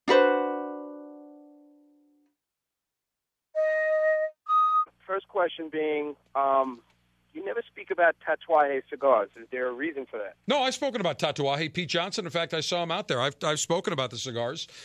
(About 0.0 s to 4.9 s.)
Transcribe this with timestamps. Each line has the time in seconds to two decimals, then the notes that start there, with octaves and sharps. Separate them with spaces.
0.08 D4 F#4 B4 C5
3.56 D#5
4.46 D#6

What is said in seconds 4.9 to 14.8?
first question being, um, you never speak about Tatuaje cigars. Is there a reason for that? No, I've spoken about Tatuaje. Pete Johnson. In fact, I saw him out there. I've, I've spoken about the cigars.